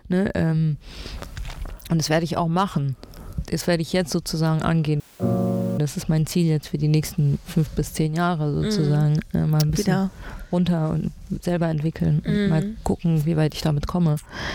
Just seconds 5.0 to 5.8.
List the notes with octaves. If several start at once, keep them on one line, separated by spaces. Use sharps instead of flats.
A#1 A#2 F#3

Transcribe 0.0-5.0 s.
Ne? Ähm, und das werde ich auch machen das werde ich jetzt sozusagen angehen.